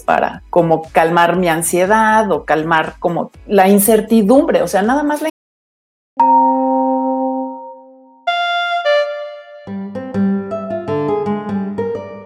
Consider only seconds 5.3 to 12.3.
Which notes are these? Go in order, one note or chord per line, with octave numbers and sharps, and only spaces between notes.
C4 A#5
F5
D5
G3
C4
G3
E5
F4
D3
G#4
G#3
G3
A#4
D5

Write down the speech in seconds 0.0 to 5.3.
Para como calmar mi ansiedad o calmar como la incertidumbre, o sea, nada más la